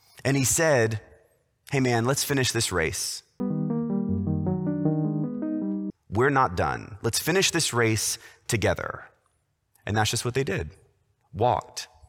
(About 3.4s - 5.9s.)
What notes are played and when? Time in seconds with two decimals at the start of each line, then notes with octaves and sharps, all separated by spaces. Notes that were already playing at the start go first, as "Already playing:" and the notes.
Already playing: G3 B3
3.50 D#3
3.70 A#3
3.90 G3
4.09 F#2
4.27 D#3
4.47 F#3
4.67 D4
4.85 D#3
5.05 G#3
5.24 B3
5.42 D#4
5.61 G3